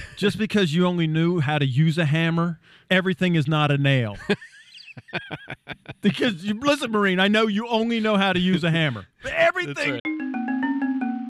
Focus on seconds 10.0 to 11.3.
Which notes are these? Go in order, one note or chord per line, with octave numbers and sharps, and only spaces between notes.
D#4
C4
A#3
C4
C#4
C4
A#3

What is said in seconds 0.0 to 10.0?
Just because you only knew how to use a hammer, everything is not a nail. because you listen, Marine, I know you only know how to use a hammer. Everything right.